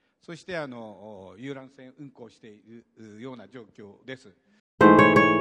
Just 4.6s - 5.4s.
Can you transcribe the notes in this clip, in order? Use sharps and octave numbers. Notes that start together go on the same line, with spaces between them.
G#2 E3 A3 C5
C#5
C#5